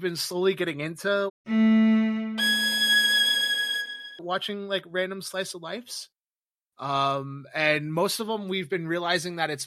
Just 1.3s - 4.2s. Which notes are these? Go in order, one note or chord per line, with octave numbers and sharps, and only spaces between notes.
A3
G#6